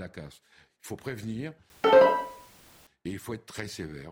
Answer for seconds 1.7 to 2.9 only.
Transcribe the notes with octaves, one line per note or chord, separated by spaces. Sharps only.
A4
C5
B5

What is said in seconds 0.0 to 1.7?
la casse. Il faut prévenir